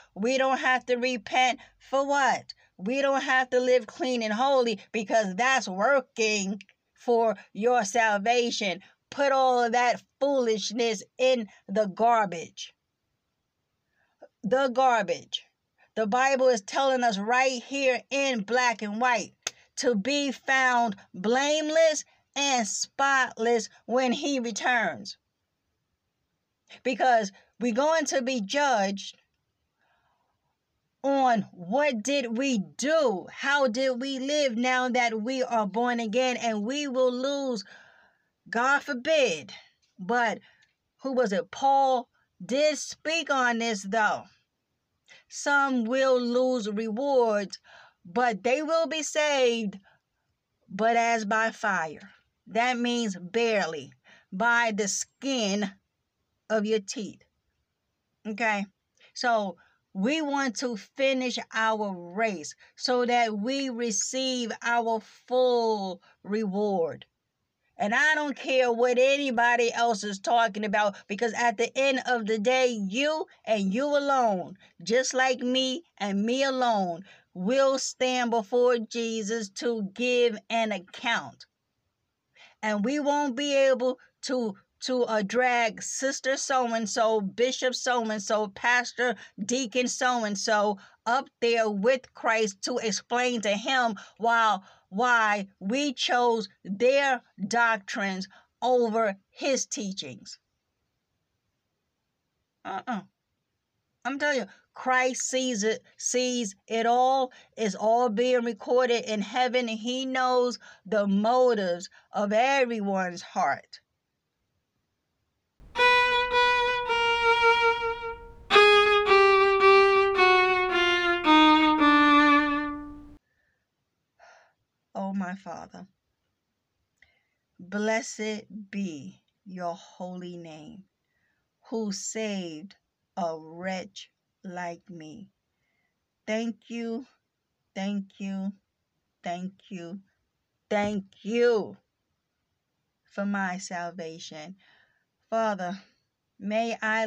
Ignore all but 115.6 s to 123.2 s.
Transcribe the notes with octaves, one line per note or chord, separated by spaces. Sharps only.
B4
B4
A#4
G#4
G4
G4
F#4
F4
D#4
D4